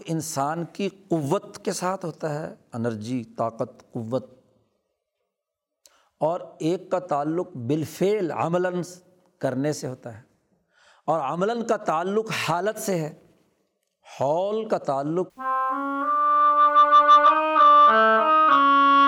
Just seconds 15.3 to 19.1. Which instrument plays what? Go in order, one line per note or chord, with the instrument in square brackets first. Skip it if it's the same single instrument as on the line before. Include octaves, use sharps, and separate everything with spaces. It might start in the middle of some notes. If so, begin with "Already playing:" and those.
[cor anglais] C4
C#4
D4
D#4
D4
A3
D#4
C#4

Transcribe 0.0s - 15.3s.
انسان کی قوت کے ساتھ ہوتا ہے، انرجی، طاقت، قوت۔ اور ایک کا تعلق بالفعل عملاً کرنے سے ہوتا ہے۔ اور عملاً کا تعلق حالت سے ہے۔ ہال کا تعلق